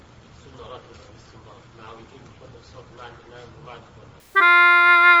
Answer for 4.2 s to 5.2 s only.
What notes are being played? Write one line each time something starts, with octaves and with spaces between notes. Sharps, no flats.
G4
F4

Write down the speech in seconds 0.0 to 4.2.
سنة راتبة باستمرار. مع وجود مقدم الصوت مع الإمام وبعد